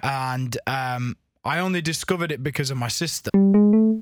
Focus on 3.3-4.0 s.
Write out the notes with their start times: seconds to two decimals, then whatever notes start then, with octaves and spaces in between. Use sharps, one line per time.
3.34 G3
3.54 G#3
3.73 A3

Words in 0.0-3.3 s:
And um, I only discovered it because of my sister.